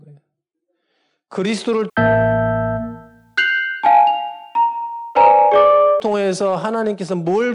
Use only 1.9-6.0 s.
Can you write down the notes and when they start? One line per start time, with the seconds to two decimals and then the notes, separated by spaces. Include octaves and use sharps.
1.97 A1 A#3 E5 A5 E6 G6
3.37 F#6 G6 C7 F7 F#7
3.83 F5 G#5 A5
4.07 F7
4.55 A#5
5.15 B4 C5 D5 G#5 A#5
5.52 G#4 D5 D6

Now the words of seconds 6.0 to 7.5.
통해서 하나님께서 뭘